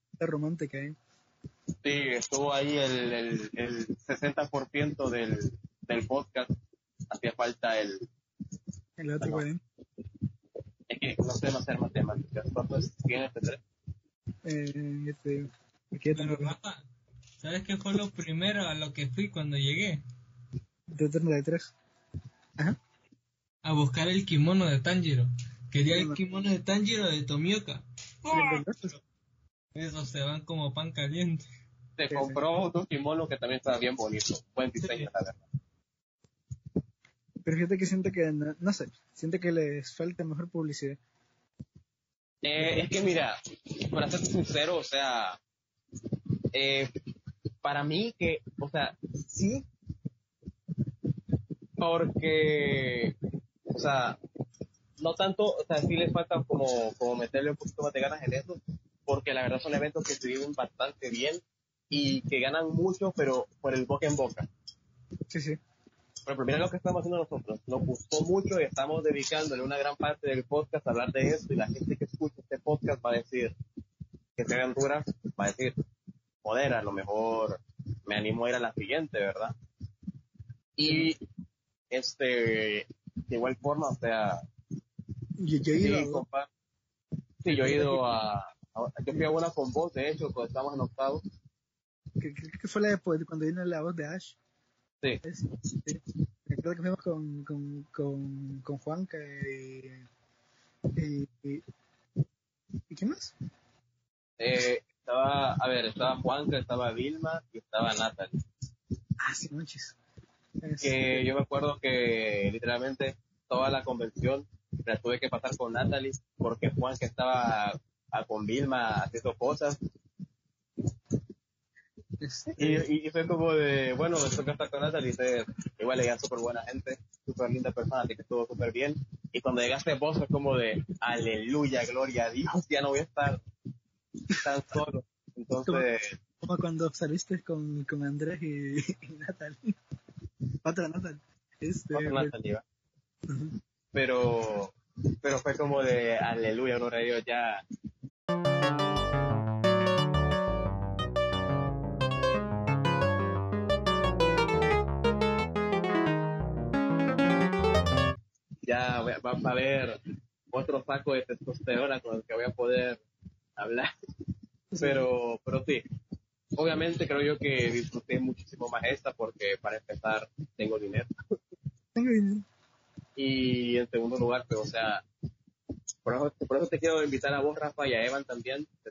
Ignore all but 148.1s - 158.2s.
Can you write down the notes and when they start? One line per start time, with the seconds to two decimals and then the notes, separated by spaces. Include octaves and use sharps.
148.29 F3 D5
148.45 C#3 D5
148.62 D3 C#5
148.79 G3 D5
148.96 G1 D5
149.13 C#3
149.30 A2
149.47 A2
149.64 F#3 D5
149.80 F#3
149.86 C#5
149.97 D3 D5
150.14 D2 D5
150.31 F#3 D5
150.48 A1
150.65 G2
150.82 G2
150.99 B1 D#5
151.15 B1 D5
151.32 F#2 D5
151.49 C#3
151.67 A1
151.83 G2
152.00 C3 C5
152.11 C#5
152.17 C2
152.23 C5
152.34 G#3
152.51 G#2
152.67 C#3 A4
152.85 F3 B4
153.01 G2 C#5
153.19 G3
153.35 G2
153.52 G#3
153.69 C2 D5
153.86 F#3 D5
154.03 A#1 C#5
154.20 E3 B4
154.37 G3 A#4
154.48 A4
154.53 D#2
154.62 G4
154.71 C#2 G#4
154.88 C#2
155.04 G#3 A#4
155.21 G#3 A4
155.38 E2 A4
155.56 G#3 G#4
155.72 F3 G4
155.84 F#4
155.89 G#3
155.95 E4
156.06 D#3 D#4
156.23 D#3
156.40 B1
156.57 A#2
156.73 G#3 C#4
156.90 E3
156.99 C#4
157.08 A#2 C4
157.18 C#4
157.24 F3
157.30 G4
157.41 F#3 G4
157.53 G4
157.58 D#2
157.64 A4
157.74 F2 D#5
157.86 D5
157.92 C3
157.97 C#5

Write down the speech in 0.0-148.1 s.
romántica, ¿eh? Sí, estuvo ahí el, el, el 60% del, del podcast. Hacía falta el, El otro, Bueno. güey. es que no sé hacer matemáticas. ¿Cuántos tiene este tres? Eh, este, aquí Pero Rafa, ¿sabes qué fue lo primero a lo que fui cuando llegué? de 33. Ajá. A buscar el kimono de Tanjiro. Quería el kimono de Tanjiro de Tomioka. ¿Lo encontraste? Esos se van como pan caliente. Se Sí, compró otro kimono que también estaba bien bonito. Buen diseño, la verdad. Pero fíjate que siento que, no, no sé, siento que les falta mejor publicidad. Eh, es que mira, para ser sincero, o sea, eh, para mí que, o sea, sí, porque, o sea, no tanto, o sea, sí les falta como, como meterle un poquito más de ganas en eso, porque la verdad son eventos que se viven bastante bien y que ganan mucho, pero por el boca en boca. Sí, sí. Pero mira lo que estamos haciendo nosotros. Nos gustó mucho y estamos dedicándole una gran parte del podcast a hablar de esto y la gente que escucha este podcast va a decir que se aventura, va a decir, joder, a lo mejor me animo a ir a la siguiente, ¿verdad? Y este, de igual forma, o sea, Yo, yo he ido sí, compa. Sí, yo he ido a- yo fui a una con vos, de hecho, cuando estábamos en octavo. que- que- creo que fue la de pues, cuando vino la voz de Ash. Sí. Sí. Me acuerdo que fuimos con, con, con, con Juanca y, y, y, ¿y qué más? Eh, estaba, a ver, estaba Juanca, estaba Vilma y estaba Natalie. Ah, sí, manches. Es- que yo me acuerdo que literalmente toda la convención la tuve que pasar con Natalie porque Juan que estaba a- con Vilma haciendo cosas y, y fue como de bueno me toca estar con Natalie igual ella es súper buena gente súper linda persona así que estuvo súper bien y cuando llegaste vos fue como de aleluya gloria a Dios ya no voy a estar tan solo entonces como cuando saliste con, con Andrés y, y Natalie. Otra Natalie. Este, Otra Natalie, ¿va? pero pero fue como de aleluya, gloria a Dios, ya,